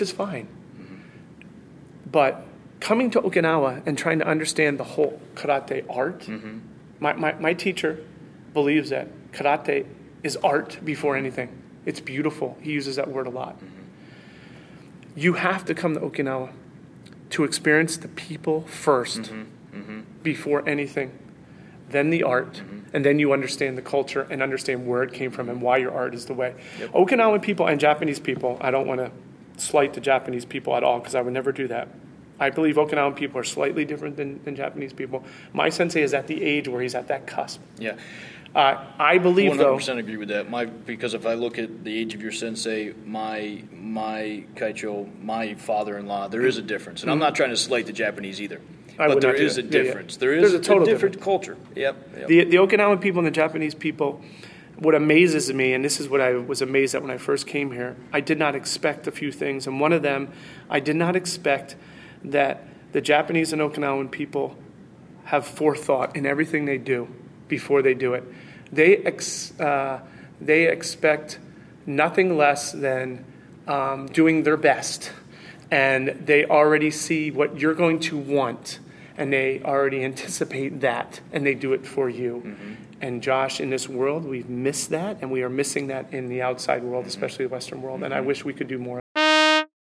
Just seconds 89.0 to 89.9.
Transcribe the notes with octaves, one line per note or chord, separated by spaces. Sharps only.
D#4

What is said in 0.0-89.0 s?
is fine. But coming to Okinawa and trying to understand the whole karate art, mm-hmm. my, my, my teacher believes that karate is art before anything. It's beautiful. He uses that word a lot. Mm-hmm. You have to come to Okinawa to experience the people 1st mm-hmm. before anything, then the art, and then you understand the culture and understand where it came from and why your art is the way. Okinawan people and Japanese people, I don't want to slight the Japanese people at all because I would never do that. I believe Okinawan people are slightly different than, than Japanese people. My sensei is at the age where he's at that cusp. Yeah. Uh, I believe, One though, hundred percent agree with that. My because if I look at the age of your sensei, my my kaicho, my father-in-law, there is a difference, and I'm not trying to slight the Japanese either. I but there is a that. Yeah, yeah. difference. There's a total different culture. Yep. yep. The, the Okinawan people and the Japanese people, what amazes me, and this is what I was amazed at when I first came here, I did not expect a few things. And one of them, I did not expect that the Japanese and Okinawan people have forethought in everything they do before they do it. They, ex, uh, they expect nothing less than um, doing their best. And they already see what you're going to want, and they already anticipate that, and they do it for you. Mm-hmm. And Josh, in this world, we've missed that, and we are missing that in the outside world, mm-hmm. especially the Western world. And I mm-hmm. wish we could do more